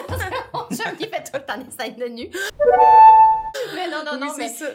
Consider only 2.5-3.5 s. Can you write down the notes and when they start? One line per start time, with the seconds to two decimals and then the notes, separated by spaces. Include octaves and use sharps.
2.60 D5
2.66 B4
2.72 F#5
2.78 A5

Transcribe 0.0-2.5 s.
Mon chum qui fait tout le temps des scènes de nu.